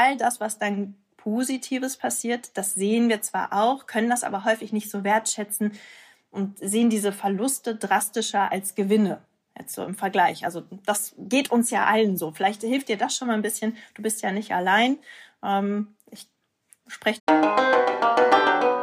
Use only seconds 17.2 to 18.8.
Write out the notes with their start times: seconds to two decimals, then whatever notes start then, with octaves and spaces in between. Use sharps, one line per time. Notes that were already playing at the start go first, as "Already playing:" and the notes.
17.28 D#3
17.43 G#3
17.57 C4
17.73 B2
17.87 G3
18.02 A#3
18.17 B2
18.32 D3 G4
18.47 F#3
18.61 B3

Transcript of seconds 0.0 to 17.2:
all das, was dann Positives passiert, das sehen wir zwar auch, können das aber häufig nicht so wertschätzen und sehen diese Verluste drastischer als Gewinne. Jetzt so im Vergleich. Also das geht uns ja allen so. Vielleicht hilft dir das schon mal ein bisschen. Du bist ja nicht allein. Ähm, spreche